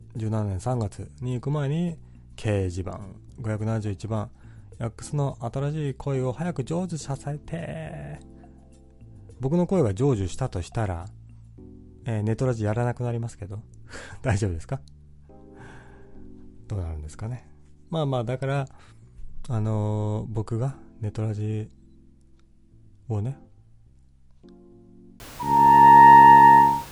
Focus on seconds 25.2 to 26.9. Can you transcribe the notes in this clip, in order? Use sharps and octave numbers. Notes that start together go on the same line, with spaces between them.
C#2 A5 A#5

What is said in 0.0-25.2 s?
2017年3月に行く前に 掲示板 571番 ヤックスの新しい声を早く成就させて僕の声が成就したとしたら、えー、ネトラジやらなくなりますけど大丈夫ですか？どうなるんですかね？まあまあだからあのー、僕がネトラジをね